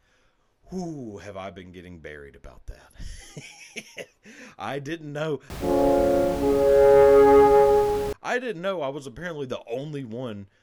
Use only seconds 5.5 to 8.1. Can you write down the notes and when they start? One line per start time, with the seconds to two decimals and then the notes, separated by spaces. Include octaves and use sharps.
5.63 F3 A3 C#4
6.41 C#4 G#4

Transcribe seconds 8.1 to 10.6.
I didn't know I was apparently the only one